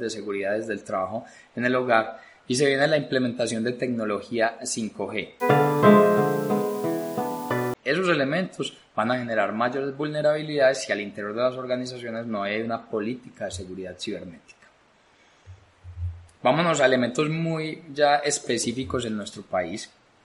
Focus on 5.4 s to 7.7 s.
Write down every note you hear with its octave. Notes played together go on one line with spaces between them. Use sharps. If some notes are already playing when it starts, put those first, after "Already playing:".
Already playing: B3 G#4 B4
D3 D5 F5
F3 G#3 C5 E5
D3
G#3 B3
E3
B3 D4
B2 B4 D5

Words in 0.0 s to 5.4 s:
de seguridad desde el trabajo en el hogar y se viene la implementación de tecnología 5G.